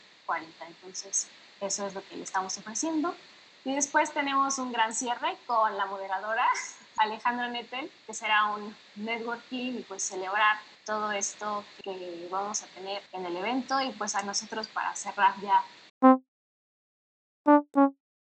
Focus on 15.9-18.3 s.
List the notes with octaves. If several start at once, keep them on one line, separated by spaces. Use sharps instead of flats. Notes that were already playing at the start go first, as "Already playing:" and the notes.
C4
D4
C#4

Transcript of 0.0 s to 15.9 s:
40, entonces eso es lo que le estamos ofreciendo. Y después tenemos un gran cierre con la moderadora Alejandra Nettel, que será un networking y pues celebrar todo esto que vamos a tener en el evento y pues a nosotros para cerrar ya